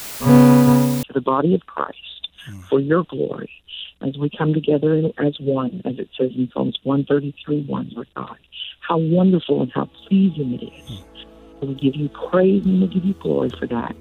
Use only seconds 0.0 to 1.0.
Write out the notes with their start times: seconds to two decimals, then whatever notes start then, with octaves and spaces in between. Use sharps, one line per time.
0.23 C#3 B3